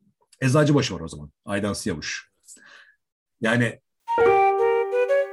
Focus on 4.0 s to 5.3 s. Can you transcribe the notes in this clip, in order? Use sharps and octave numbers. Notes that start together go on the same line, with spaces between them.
A#5
A#4 F#5
G4 G5
A#4
B4
C#5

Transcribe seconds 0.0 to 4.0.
Eczacıbaşı var o zaman. Aydan Siyavuş. Yani